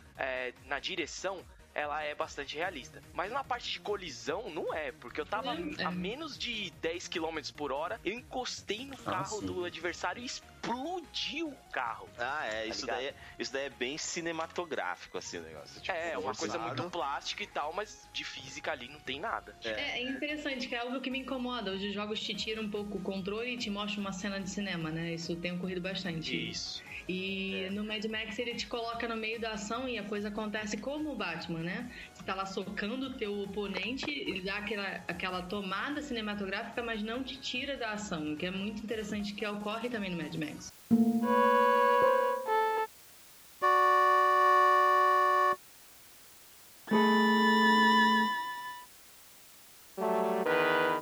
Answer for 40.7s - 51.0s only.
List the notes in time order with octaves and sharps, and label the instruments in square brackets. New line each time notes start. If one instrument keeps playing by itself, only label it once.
[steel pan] A3 A#3
[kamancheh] B4 C#5
[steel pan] C5
[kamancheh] A4
[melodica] F#4 D5
[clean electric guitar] A3 G#4 A4 [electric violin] B5 A6
[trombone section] F#3 G3 A3
E2 D#3 B4